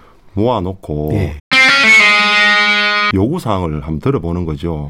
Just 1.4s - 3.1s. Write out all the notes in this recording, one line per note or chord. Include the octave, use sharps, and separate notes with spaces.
C4
C#4
A3
G#3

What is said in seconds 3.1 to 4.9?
요구 사항을 한번 들어보는 거죠.